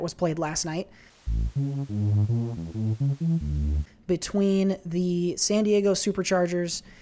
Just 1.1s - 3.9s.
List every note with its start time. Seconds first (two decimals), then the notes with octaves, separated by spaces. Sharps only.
1.27 A1
1.56 C#3
1.89 G#2
2.11 G#2
2.29 A#2
2.57 E2
2.74 A2
3.00 C#3
3.20 E3
3.41 D2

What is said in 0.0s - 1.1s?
was played last night